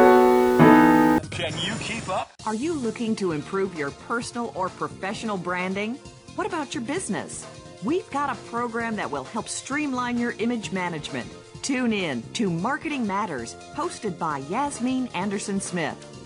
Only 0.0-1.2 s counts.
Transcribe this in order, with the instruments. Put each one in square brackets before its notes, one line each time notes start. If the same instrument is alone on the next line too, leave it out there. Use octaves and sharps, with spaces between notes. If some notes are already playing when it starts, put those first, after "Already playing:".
Already playing: [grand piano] B3 F#4 A4 C#5
E3 B3 D#4 A4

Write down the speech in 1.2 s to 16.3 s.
Can you keep up? Are you looking to improve your personal or professional branding? What about your business? We've got a program that will help streamline your image management. Tune in to Marketing Matters, hosted by Yasmin Anderson Smith.